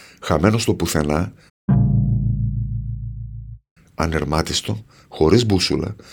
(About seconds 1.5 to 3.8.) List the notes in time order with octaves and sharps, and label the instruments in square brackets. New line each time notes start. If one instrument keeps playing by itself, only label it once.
[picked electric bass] A1 A#2 C#3 G3